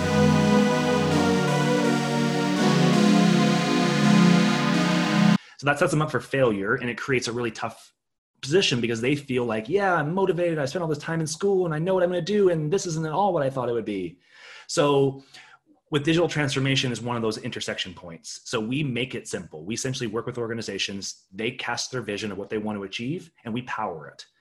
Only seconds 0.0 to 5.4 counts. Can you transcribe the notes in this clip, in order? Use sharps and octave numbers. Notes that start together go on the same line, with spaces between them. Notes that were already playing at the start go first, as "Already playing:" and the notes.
Already playing: F#2 D#3 G#3 B3 B4
D3 F#3 A#3 A#4
B4
A#4
D3 F3 G#3 B3 F#4
F4
D3 F3 G#3 B3
D#4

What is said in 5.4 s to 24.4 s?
So that sets them up for failure, and it creates a really tough position because they feel like, yeah, I'm motivated. I spent all this time in school and I know what I'm going to do. And this isn't at all what I thought it would be. So with digital transformation is one of those intersection points. So we make it simple. We essentially work with organizations, they cast their vision of what they want to achieve, and we power it